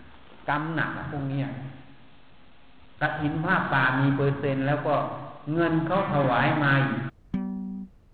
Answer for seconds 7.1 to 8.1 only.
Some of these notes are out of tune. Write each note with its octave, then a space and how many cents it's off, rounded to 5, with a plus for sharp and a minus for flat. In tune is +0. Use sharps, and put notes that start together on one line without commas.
G3 -35 B3 +0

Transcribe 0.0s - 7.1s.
กรรมหนักพวกนี้กระถินผ้าป่ามีเปอร์เซ็นต์แล้วก็เงินเขาถวายมา